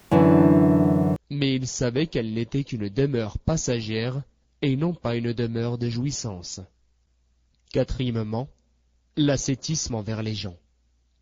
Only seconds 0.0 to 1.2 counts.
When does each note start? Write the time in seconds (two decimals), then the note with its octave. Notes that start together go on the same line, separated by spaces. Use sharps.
0.11 F#2 D3 E3 D4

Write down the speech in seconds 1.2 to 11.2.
Mais ils savaient qu'elle n'était qu'une demeure passagère et non pas une demeure de jouissance. Quatrièmement, l'ascétisme envers les gens.